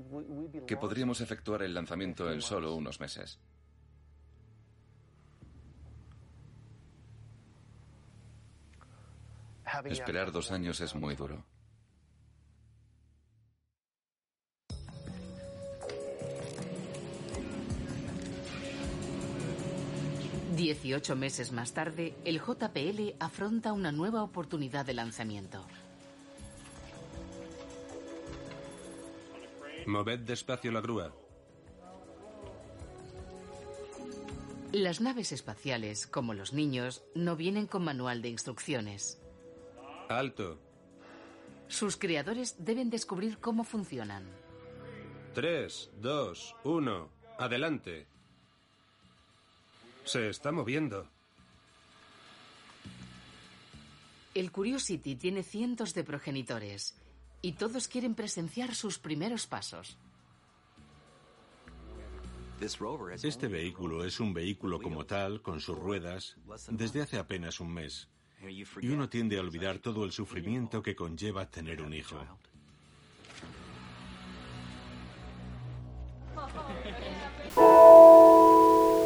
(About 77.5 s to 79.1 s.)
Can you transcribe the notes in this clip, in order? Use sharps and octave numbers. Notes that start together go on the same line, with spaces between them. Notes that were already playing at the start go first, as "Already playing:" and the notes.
F#3 E4 A4 B4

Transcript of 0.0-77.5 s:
que podríamos efectuar el lanzamiento en solo unos meses. Esperar dos años es muy duro. Dieciocho meses más tarde, el JPL afronta una nueva oportunidad de lanzamiento. Moved despacio la grúa. Las naves espaciales, como los niños, no vienen con manual de instrucciones. Alto. Sus creadores deben descubrir cómo funcionan. Tres, dos, uno. Adelante. Se está moviendo. El Curiosity tiene cientos de progenitores y todos quieren presenciar sus primeros pasos. Este vehículo es un vehículo como tal, con sus ruedas, desde hace apenas un mes. Y uno tiende a olvidar todo el sufrimiento que conlleva tener un hijo.